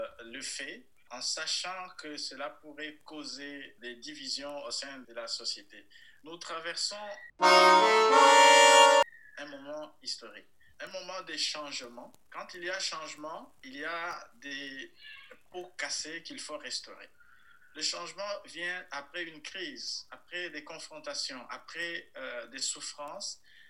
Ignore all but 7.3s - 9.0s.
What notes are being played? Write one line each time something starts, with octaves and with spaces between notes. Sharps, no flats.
F#3 D#4 F4
A3
C#4 D4 A#4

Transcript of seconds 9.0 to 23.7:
un moment historique, un moment de changement. Quand il y a changement, il y a des pots cassés qu'il faut restaurer. Le changement vient après une crise, après des confrontations, après euh, des souffrances,